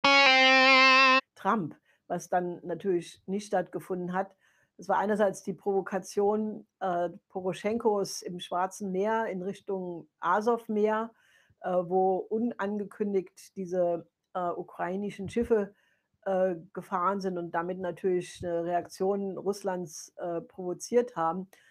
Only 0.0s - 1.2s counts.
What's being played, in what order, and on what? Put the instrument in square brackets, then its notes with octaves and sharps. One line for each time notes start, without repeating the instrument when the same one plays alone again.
[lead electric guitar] C#4
C4